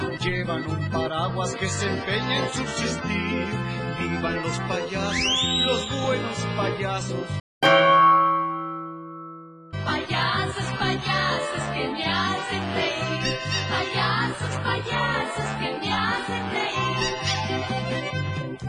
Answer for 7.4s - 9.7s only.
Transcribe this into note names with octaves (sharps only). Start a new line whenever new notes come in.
E3 C#5 G5